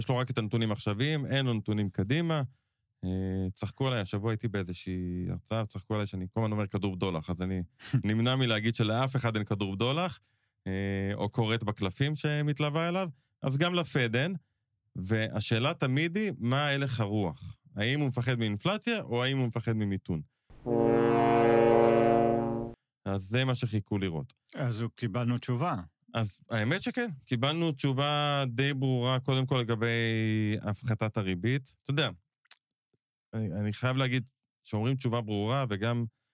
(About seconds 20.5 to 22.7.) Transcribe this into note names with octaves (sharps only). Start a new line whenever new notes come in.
A#2 C#3